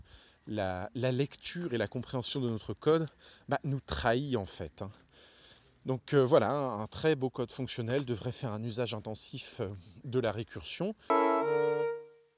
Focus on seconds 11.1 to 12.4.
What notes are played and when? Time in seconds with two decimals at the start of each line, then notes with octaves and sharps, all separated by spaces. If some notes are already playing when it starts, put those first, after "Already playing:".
Already playing: C#4 E4 A4 A#4 E5
11.40 D3 A#4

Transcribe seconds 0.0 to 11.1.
la, lecture et la compréhension de notre code, bah, nous trahit en fait. Hein. Donc euh, voilà, un très beau code fonctionnel devrait faire un usage intensif euh, de la récursion